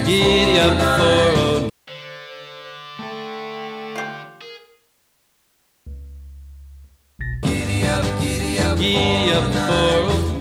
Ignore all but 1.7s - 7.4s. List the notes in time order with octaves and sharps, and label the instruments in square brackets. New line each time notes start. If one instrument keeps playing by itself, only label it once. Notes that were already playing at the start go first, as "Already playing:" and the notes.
[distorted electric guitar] D3 [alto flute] C5
[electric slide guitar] A3 A4 [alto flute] G5
[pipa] F4 G4
[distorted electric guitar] G#4 [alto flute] A#4
[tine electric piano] C#2
G1 C2 B2 A6 A#6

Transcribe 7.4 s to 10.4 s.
Giddy up, giddy up, giddy up, 409.